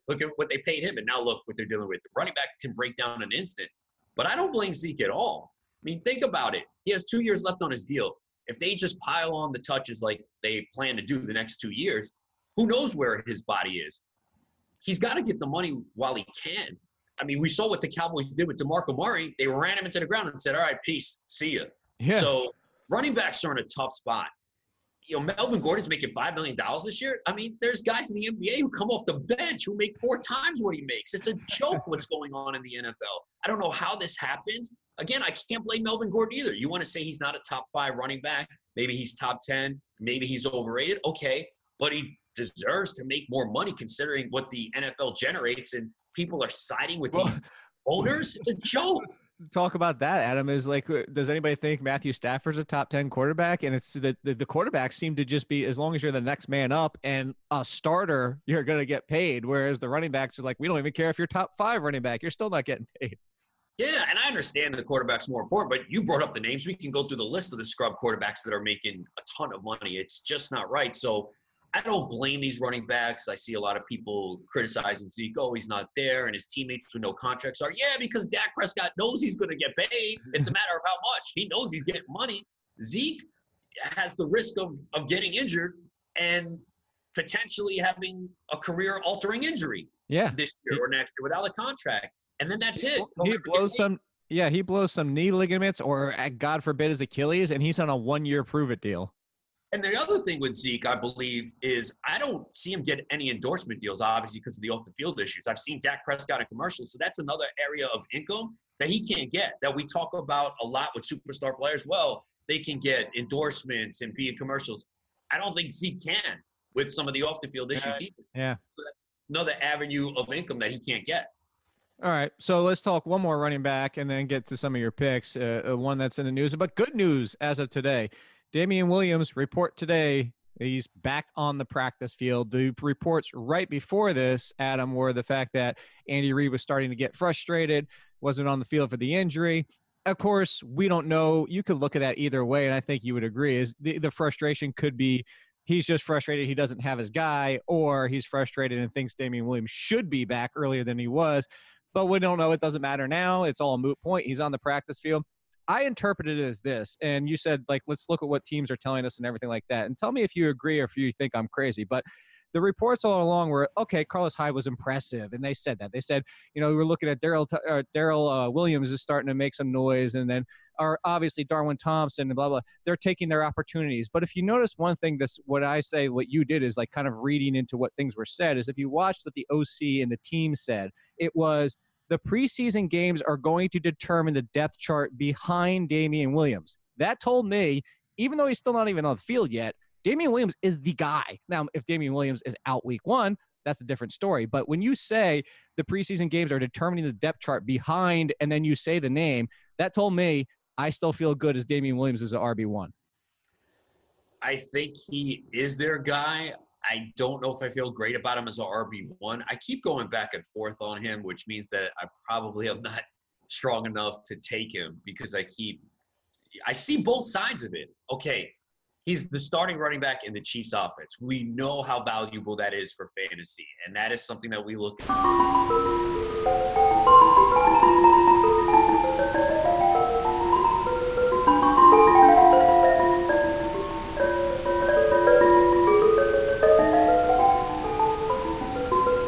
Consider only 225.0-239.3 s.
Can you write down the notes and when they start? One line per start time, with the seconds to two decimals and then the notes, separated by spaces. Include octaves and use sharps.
225.09 C#4 D6
225.24 F4 C#6
225.39 C#4 B5
225.55 F4 B5
225.70 A#4
225.85 F4
226.00 F4
226.15 A4
226.30 A4
226.46 C5 F#5
226.61 C5
226.76 A4 G5
226.91 E4 G5
227.07 B4 C6
227.21 E4 B5
227.37 G4 B5
227.52 B4 G#5
227.64 E4 A5
227.74 A#5
227.83 F4 B5
227.98 F4
228.04 A#5
228.12 F4 B5
228.28 F4 A#5
228.43 A4
228.58 F4
228.68 G#5
228.73 E4 A5
228.89 E4 G#5
229.04 C5
229.19 E4 C#5
229.34 E4 D5
229.49 E4 D#5
229.64 F4 F5
229.81 F4 G5
229.95 A#4 F#5
230.10 A#4
230.25 F4 A5
230.41 F4 A#5
230.53 F#4 B5
230.64 A#5
230.71 F#4
230.87 B4
231.01 B4
231.17 B4
231.32 F#4
231.47 D4 B5
231.62 D4 C#6
231.77 F4 C6
231.92 A4 G#5
232.07 F4
232.15 G5
232.22 D4
232.29 F5
232.38 F4 F#5
232.53 C5
232.60 F5
232.68 F4
232.83 C5 E5
232.99 F4
233.14 F4
233.29 E4 D5
233.44 E4
233.60 E4
233.74 G4
233.90 E4
234.05 E4
234.17 D5
234.20 F4 C#5
234.35 F4
234.50 C5
234.65 F4 C#5
234.81 F4 C#5
234.89 D5
234.97 A4
235.11 F4 C#5
235.27 B4 D5
235.41 F4
235.57 F4
235.73 F4
235.87 G#4
236.02 A4
236.18 C#5
236.33 C#5
236.49 C#5
236.63 A4 D#5
236.79 D#4 E5
236.93 D#4 F5
237.08 B4
237.24 B4
237.29 F#5
237.39 F#4 G5
237.55 F#4
237.69 D#4
237.84 A4 G#5
237.99 A4 A5
238.15 A4
238.30 C5 B5
238.45 E4
238.61 C#4
238.76 B4
238.92 F#4
239.07 B4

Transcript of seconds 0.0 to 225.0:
Look at what they paid him, and now look what they're dealing with. The running back can break down in an instant. But I don't blame Zeke at all. I mean, think about it. He has two years left on his deal. If they just pile on the touches like they plan to do the next two years, who knows where his body is? He's got to get the money while he can. I mean, we saw what the Cowboys did with DeMarco Murray. They ran him into the ground and said, all right, peace, see ya. Yeah. So running backs are in a tough spot. You know, Melvin Gordon's making $5 million this year. I mean, there's guys in the NBA who come off the bench who make four times what he makes. It's a joke what's going on in the NFL. I don't know how this happens. Again, I can't blame Melvin Gordon either. You want to say he's not a top five running back? Maybe he's top 10. Maybe he's overrated. Okay. But he deserves to make more money considering what the NFL generates and people are siding with Well- these owners. It's a joke. Talk about that adam is like uh, does anybody think matthew stafford's a top 10 quarterback and it's the, the the quarterbacks seem to just be as long as you're the next man up and a starter you're going to get paid whereas the running backs are like we don't even care if you're top five running back you're still not getting paid Yeah, and I understand the quarterback's more important, but you brought up the names. We can go through the list of the scrub quarterbacks that are making a ton of money. It's just not right. So I don't blame these running backs. I see a lot of people criticizing Zeke. Oh, he's not there, and his teammates with no contracts are. Yeah, because Dak Prescott knows he's going to get paid. It's a matter of how much. He knows he's getting money. Zeke has the risk of, of getting injured and potentially having a career altering injury yeah this year or next year without a contract. And then that's it. He blows some yeah he blows some knee ligaments or uh, god forbid his achilles and he's on a one year prove it deal And the other thing with Zeke, I believe, is I don't see him get any endorsement deals, obviously, because of the off the field issues. I've seen Dak Prescott in commercials, so that's another area of income that he can't get, that we talk about a lot with superstar players. Well, they can get endorsements and be in commercials. I don't think Zeke can with some of the off the field issues. either. yeah So that's another avenue of income that he can't get. All right, so let's talk one more running back and then get to some of your picks. Uh, uh, one that's in the news, but good news as of today. Damien Williams report today he's back on the practice field. The reports right before this, Adam, were the fact that Andy Reid was starting to get frustrated, wasn't on the field for the injury. Of course, we don't know. You could look at that either way, and I think you would agree. Is the, the frustration could be he's just frustrated he doesn't have his guy, or he's frustrated and thinks Damien Williams should be back earlier than he was but we don't know. It doesn't matter now. It's all a moot point. He's on the practice field. I interpreted it as this, and you said like, let's look at what teams are telling us and everything like that, and tell me if you agree or if you think I'm crazy. But the reports all along were okay. Carlos Hyde was impressive, and they said that. They said, you know, we were looking at Daryl Daryl uh, Williams is starting to make some noise, and then are obviously Darwin Thompson and blah blah. They're taking their opportunities. But if you notice one thing, this what I say, what you did is like kind of reading into what things were said. Is if you watched what the OC and the team said, it was the preseason games are going to determine the depth chart behind Damien Williams. That told me, even though he's still not even on the field yet, Damien Williams is the guy. Now, if Damien Williams is out week one, that's a different story. But when you say the preseason games are determining the depth chart behind, and then you say the name, that told me I still feel good as Damien Williams is an RB1. I think he is their guy. I don't know if I feel great about him as an RB1. I keep going back and forth on him, which means that I probably am not strong enough to take him because I keep I see both sides of it. Okay, he's the starting running back in the Chiefs offense. We know how valuable that is for fantasy, and that is something that we look